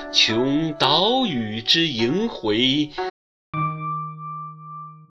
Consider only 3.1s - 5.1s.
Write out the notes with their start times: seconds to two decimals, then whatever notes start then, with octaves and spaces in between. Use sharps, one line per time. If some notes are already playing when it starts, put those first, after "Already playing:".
3.54 D#3 D6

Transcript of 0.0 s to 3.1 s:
穷岛屿之萦回；